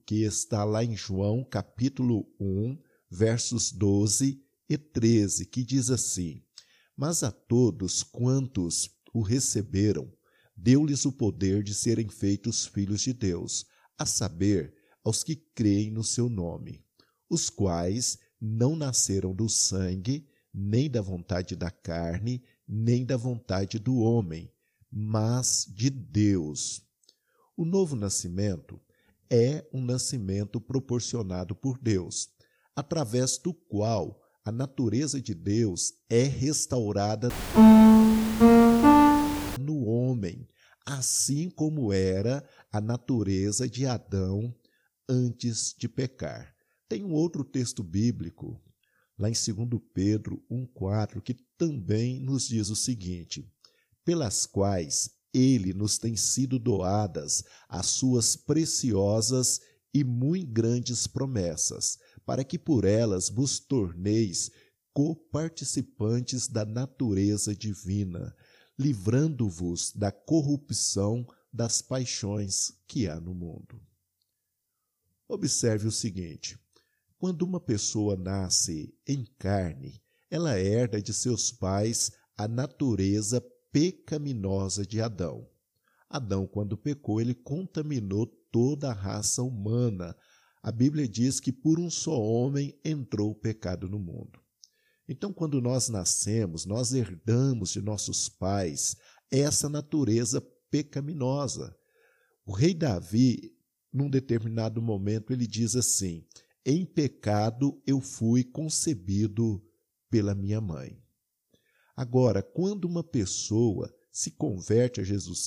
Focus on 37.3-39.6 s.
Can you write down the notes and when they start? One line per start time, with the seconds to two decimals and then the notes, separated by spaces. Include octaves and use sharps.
37.55 A3
38.40 A#3
38.83 D4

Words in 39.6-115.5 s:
no homem, assim como era a natureza de Adão antes de pecar. Tem um outro texto bíblico, lá em 2 Pedro 1,4, que também nos diz o seguinte: pelas quais ele nos tem sido doadas as suas preciosas e muito grandes promessas, para que por elas vos torneis coparticipantes da natureza divina, livrando-vos da corrupção das paixões que há no mundo. Observe o seguinte: quando uma pessoa nasce em carne, ela herda de seus pais a natureza pecaminosa de Adão. Adão, quando pecou, ele contaminou toda a raça humana. A Bíblia diz que por um só homem entrou o pecado no mundo. Então, quando nós nascemos, nós herdamos de nossos pais essa natureza pecaminosa. O rei Davi, num determinado momento, ele diz assim: Em pecado eu fui concebido pela minha mãe. Agora, quando uma pessoa se converte a Jesus